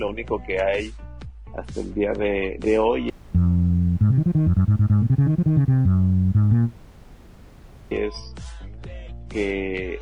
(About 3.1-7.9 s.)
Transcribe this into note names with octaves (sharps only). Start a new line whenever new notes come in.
F2
G#2
C3
D#3
F3
D#3
F2
F#2
G#2
G#2
G#2
A#2
C3
C#3
D#3
F3
D#3
C#3
C3
F#2
G#2
A#2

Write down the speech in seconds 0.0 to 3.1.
lo único que hay hasta el día de, de hoy